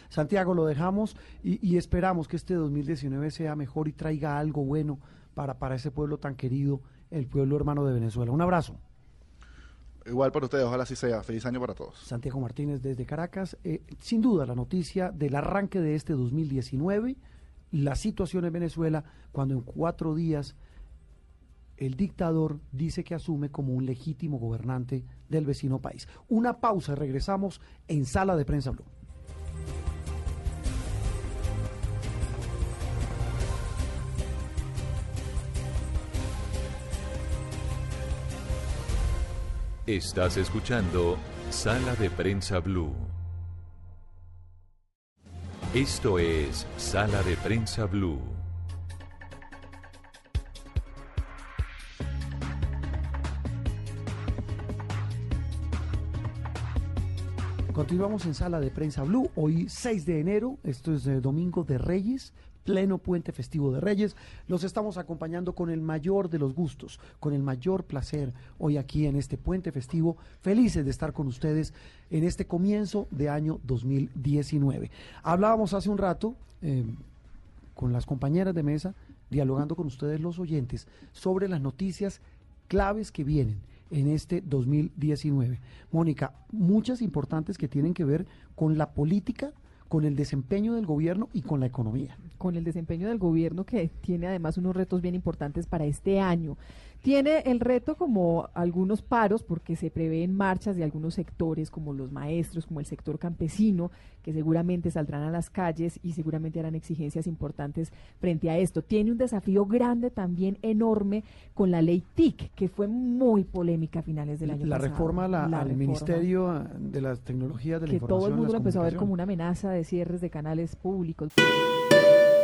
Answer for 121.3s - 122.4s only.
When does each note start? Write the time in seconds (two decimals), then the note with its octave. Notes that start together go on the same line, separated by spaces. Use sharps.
121.38 B4
121.91 D5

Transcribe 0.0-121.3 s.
Santiago, lo dejamos y, esperamos que este 2019 sea mejor y traiga algo bueno para, para ese pueblo tan querido, el pueblo hermano de Venezuela. Un abrazo. Igual para ustedes, ojalá así sea. Feliz año para todos. Santiago Martínez desde Caracas. Eh, sin duda la noticia del arranque de este 2019 la situación en Venezuela cuando en cuatro días el dictador dice que asume como un legítimo gobernante del vecino país. Una pausa, regresamos en Sala de Prensa Blue. Estás escuchando Sala de Prensa Blue. Esto es Sala de Prensa Blue. Continuamos en Sala de Prensa Blue, hoy 6 de enero, esto es eh, Domingo de Reyes, pleno puente festivo de Reyes. Los estamos acompañando con el mayor de los gustos, con el mayor placer hoy aquí en este puente festivo. Felices de estar con ustedes en este comienzo de año 2019. Hablábamos hace un rato eh, con las compañeras de mesa, dialogando con ustedes los oyentes sobre las noticias claves que vienen en este 2019. Mónica, muchas importantes que tienen que ver con la política, con el desempeño del gobierno y con la economía. Con el desempeño del gobierno que tiene además unos retos bien importantes para este año. Tiene el reto como algunos paros, porque se prevén marchas de algunos sectores, como los maestros, como el sector campesino, que seguramente saldrán a las calles y seguramente harán exigencias importantes frente a esto. Tiene un desafío grande también enorme con la ley TIC, que fue muy polémica a finales del año la pasado. Reforma la, La al reforma. Ministerio de las Tecnologías de la que Información. todo el mundo lo empezó a ver como una amenaza de cierres de canales públicos.